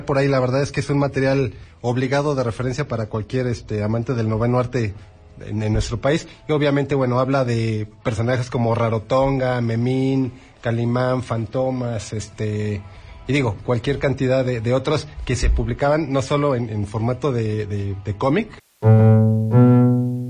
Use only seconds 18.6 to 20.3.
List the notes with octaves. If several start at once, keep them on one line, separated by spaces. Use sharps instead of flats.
A2
B2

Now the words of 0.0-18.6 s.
por ahí, la verdad es que es un material obligado de referencia para cualquier este amante del noveno arte en, nuestro país. Y obviamente, bueno, habla de personajes como Rarotonga, Memín, Calimán, Fantomas, este y digo, cualquier cantidad de, otros que se publicaban no solo en, formato de, cómic,